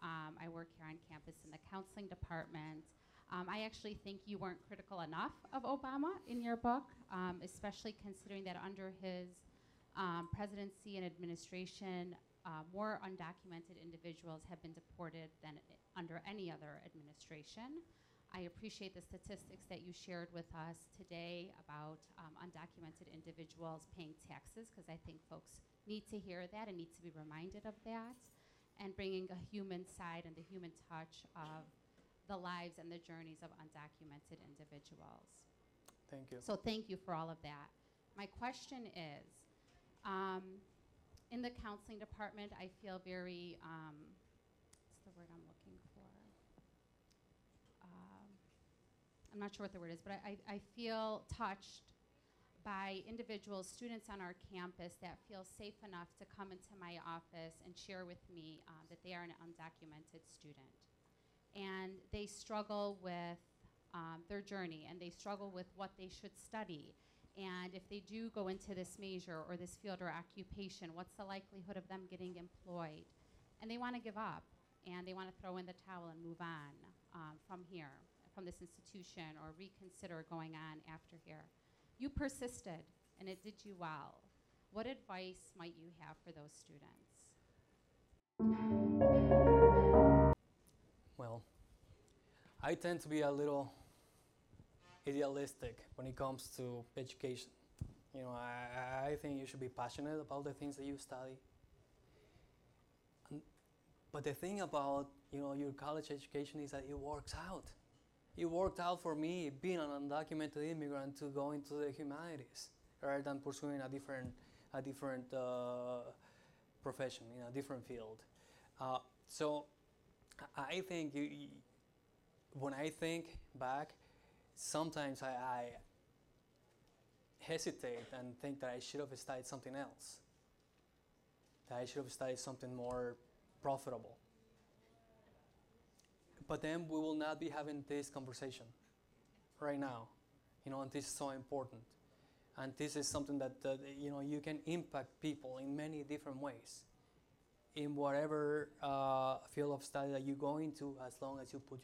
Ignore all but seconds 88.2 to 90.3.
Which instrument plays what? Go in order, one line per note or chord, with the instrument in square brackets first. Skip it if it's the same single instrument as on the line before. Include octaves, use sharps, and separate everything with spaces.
[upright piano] A3
G2
C#2 C#5
C#2 C#5
A#4
G3 A#4
C#2